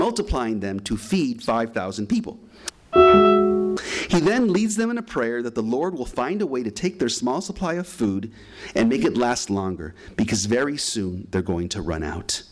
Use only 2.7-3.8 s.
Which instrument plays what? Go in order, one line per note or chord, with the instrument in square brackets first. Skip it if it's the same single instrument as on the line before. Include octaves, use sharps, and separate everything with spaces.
[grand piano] F#4 [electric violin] E5
[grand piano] G#3